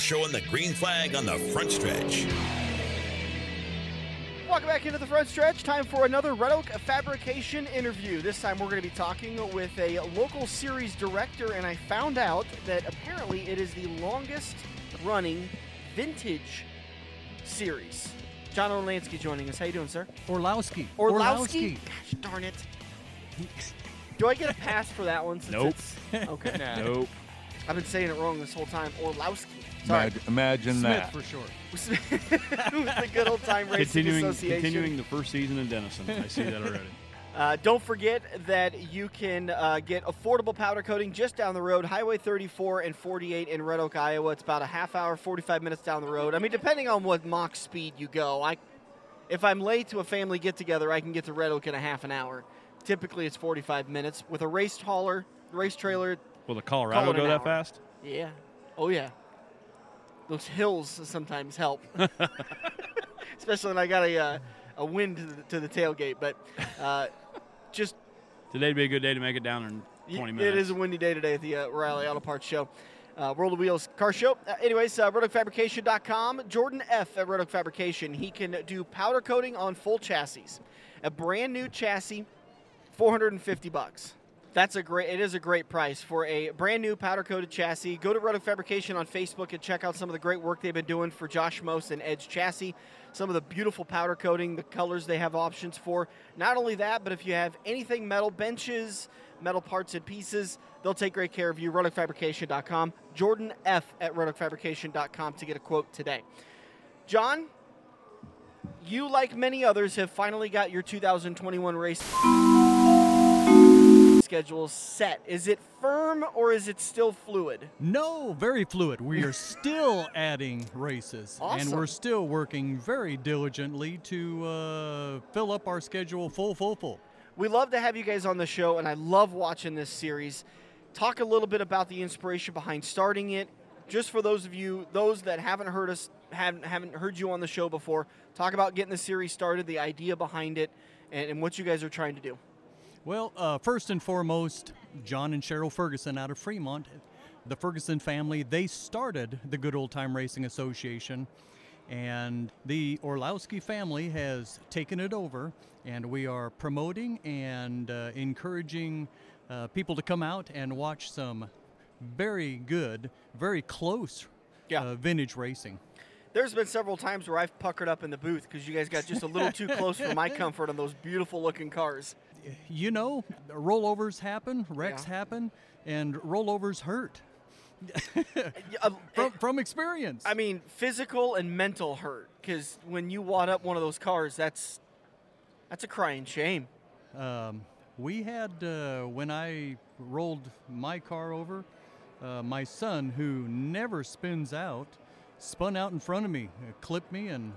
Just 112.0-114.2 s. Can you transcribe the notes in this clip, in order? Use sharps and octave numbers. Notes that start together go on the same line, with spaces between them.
C6
G3 B3 E4 B5
F#5
F5
A3 C4 D#4 F#4